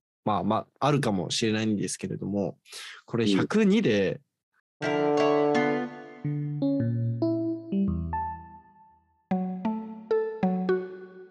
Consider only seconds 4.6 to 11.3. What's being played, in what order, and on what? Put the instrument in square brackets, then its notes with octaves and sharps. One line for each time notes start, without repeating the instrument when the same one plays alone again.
[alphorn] D3 [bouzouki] F3 E4 A#4
[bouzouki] E4 C#5
B3 F4
[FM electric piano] D3
C#4
A#2
E4
G3
E2
A5
[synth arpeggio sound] F#3
A3
A4
F#3
F#4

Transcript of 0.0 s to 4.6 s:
まあまあ、あるかもしれないんですけれども、これうん102で